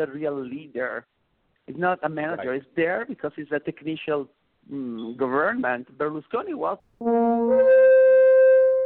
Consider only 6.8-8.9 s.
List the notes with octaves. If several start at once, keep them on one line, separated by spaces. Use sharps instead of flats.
A#3
C5